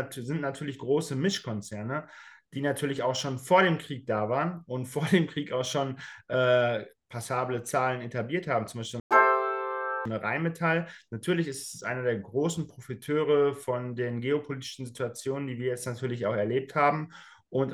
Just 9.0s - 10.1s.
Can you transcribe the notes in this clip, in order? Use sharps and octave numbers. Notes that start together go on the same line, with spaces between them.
G4 A4 C5 E5